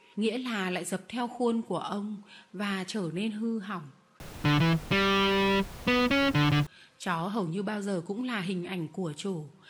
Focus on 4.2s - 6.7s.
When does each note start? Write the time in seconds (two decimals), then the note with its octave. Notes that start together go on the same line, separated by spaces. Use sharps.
4.45 D3
4.60 E3
4.92 G3
5.87 B3
6.11 C#4
6.35 D3
6.52 D3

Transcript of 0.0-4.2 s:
nghĩa là lại dập theo khuôn của ông và trở nên hư hỏng